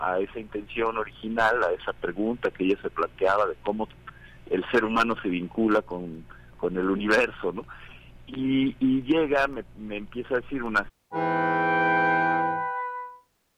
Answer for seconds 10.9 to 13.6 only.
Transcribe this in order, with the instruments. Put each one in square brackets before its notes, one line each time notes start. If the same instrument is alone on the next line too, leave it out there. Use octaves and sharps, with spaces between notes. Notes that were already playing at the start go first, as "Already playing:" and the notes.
[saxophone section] E2 G#2 E3 [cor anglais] B4 [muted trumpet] G5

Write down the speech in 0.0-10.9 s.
a esa intención original, a esa pregunta que ella se planteaba de cómo el ser humano se vincula con, con el universo, ¿no? Y, y llega, me, me empieza a decir una